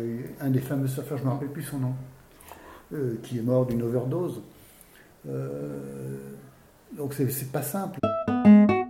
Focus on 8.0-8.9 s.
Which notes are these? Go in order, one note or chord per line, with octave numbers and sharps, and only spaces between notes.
E5
B3
G#3
F#4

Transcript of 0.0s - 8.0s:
un des fameux surfeurs, je ne me rappelle plus son nom. Euh, qui est mort d'une overdose. Euh, donc c'est pas simple.